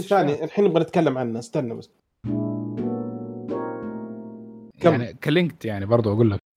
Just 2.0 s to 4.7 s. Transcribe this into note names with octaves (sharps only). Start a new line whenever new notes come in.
A#2 G#3 D4 E4
F#3 A#3 B3 F#4 A4
C4 D#4 F4 G4 A#4 C#5
A3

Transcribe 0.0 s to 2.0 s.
ثاني. الحين نبغى نتكلم عنه. استنى بس.